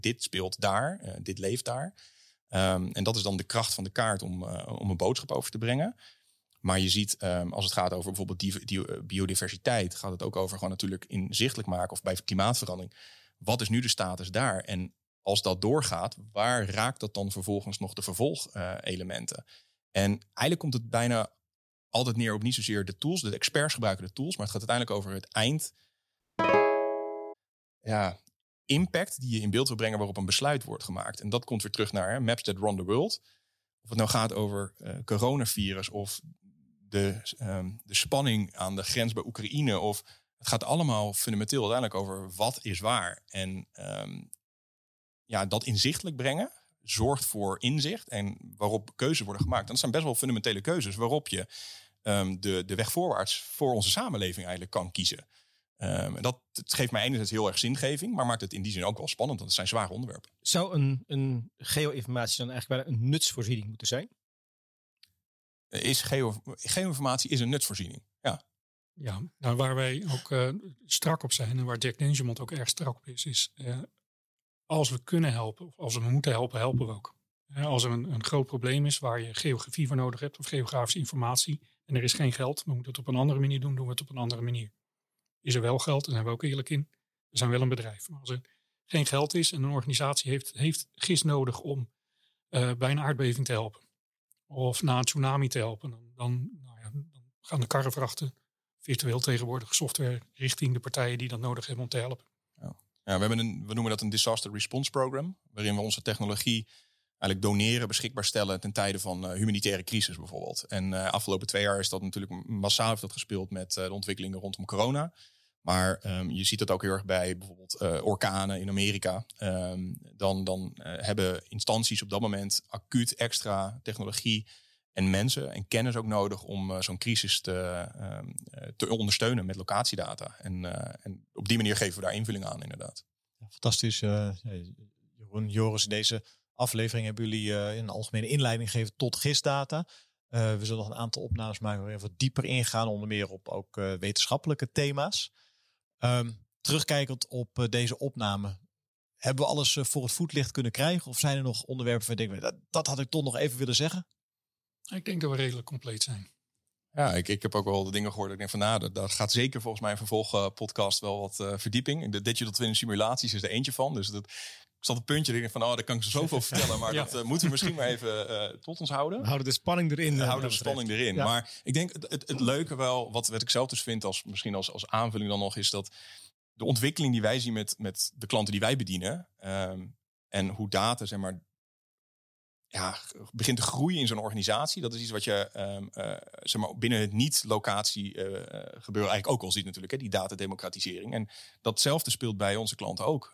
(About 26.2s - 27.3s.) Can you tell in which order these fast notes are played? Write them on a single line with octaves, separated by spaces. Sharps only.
E4 D#5 C#5 G#4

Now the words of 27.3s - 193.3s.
Ja, impact die je in beeld wil brengen waarop een besluit wordt gemaakt. En dat komt weer terug naar hè, Maps That Run the World. Of het nou gaat over eh, coronavirus of de, ehm, de spanning aan de grens bij Oekraïne. Of het gaat allemaal fundamenteel uiteindelijk over wat is waar. En ehm, ja, dat inzichtelijk brengen zorgt voor inzicht en waarop keuzes worden gemaakt. Dat zijn best wel fundamentele keuzes waarop je ehm, de, de weg voorwaarts voor onze samenleving eigenlijk kan kiezen. Ehm, en dat het geeft mij enerzijds heel erg zingeving, maar maakt het in die zin ook wel spannend, want het zijn zware onderwerpen. Zou een, een geo-informatie dan eigenlijk wel een nutsvoorziening moeten zijn? Is geo, geo-informatie is een nutsvoorziening. Ja. Ja, nou waar wij ook eh, strak op zijn en waar Jack Dangermond ook erg strak op is, is eh, als we kunnen helpen, of als we moeten helpen, helpen we ook. Eh, Als er een, een groot probleem is waar je geografie voor nodig hebt of geografische informatie en er is geen geld, we moeten het op een andere manier doen, doen we het op een andere manier. Is er wel geld, daar zijn we ook eerlijk in. We zijn wel een bedrijf. Maar als er geen geld is en een organisatie heeft, heeft gist nodig om eh, bij een aardbeving te helpen of na een tsunami te helpen, dan, dan, nou ja, dan gaan de karrevrachten virtueel tegenwoordig software richting de partijen die dat nodig hebben om te helpen. Ja, we, hebben een, we noemen dat een Disaster Response Program, waarin we onze technologie eigenlijk doneren, beschikbaar stellen ten tijde van uh, humanitaire crisis bijvoorbeeld. En uh, afgelopen twee jaar is dat natuurlijk massaal dat gespeeld met uh, de ontwikkelingen rondom corona. Maar um, je ziet dat ook heel erg bij bijvoorbeeld orkanen in Amerika. Um, dan dan hebben instanties op dat moment acuut extra technologie en mensen en kennis ook nodig om zo'n crisis te, um, te ondersteunen met locatiedata. En, en op die manier geven we daar invulling aan inderdaad. Fantastisch. Jeroen, Joris, deze aflevering hebben jullie uh, een algemene inleiding gegeven tot gistdata. Uh, we zullen nog een aantal opnames maken waarin we wat dieper ingaan, onder meer op ook uh, wetenschappelijke thema's. Um, terugkijkend op deze opname, hebben we alles voor het voetlicht kunnen krijgen? Of zijn er nog onderwerpen waar denken dat, dat had ik toch nog even willen zeggen? Ik denk dat we redelijk compleet zijn. Ja, ik, ik heb ook wel de dingen gehoord. Ik denk van nou, daar gaat zeker volgens mij een vervolgpodcast wel wat uh, verdieping. De digital twin simulaties is er eentje van. Dus dat, zat een puntje erin van, oh, daar kan ik zoveel vertellen. Maar ja. dat uh, moeten we misschien maar even uh, tot ons houden. We houden de spanning erin. We houden de spanning erin. Ja. Maar ik denk het, het, het, leuke wel, wat, wat ik zelf dus vind als misschien als, als aanvulling dan nog, is dat de ontwikkeling die wij zien met, met de klanten die wij bedienen. Um, en hoe data, zeg maar, ja, begint te groeien in zo'n organisatie. Dat is iets wat je um, uh, zeg maar, binnen het niet-locatie uh, gebeuren eigenlijk ook al ziet natuurlijk. Hè, die datademocratisering. En datzelfde speelt bij onze klanten ook.